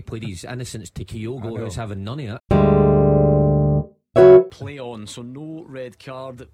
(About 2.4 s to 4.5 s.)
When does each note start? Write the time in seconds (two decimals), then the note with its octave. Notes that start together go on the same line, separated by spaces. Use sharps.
2.51 D2 G#2 D3 G3 G#3
4.16 C#3 F#3 F#4 B4 C#5 E5